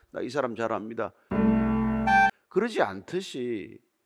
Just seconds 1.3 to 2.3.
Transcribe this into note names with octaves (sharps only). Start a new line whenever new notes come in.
C2 A3
G5 A5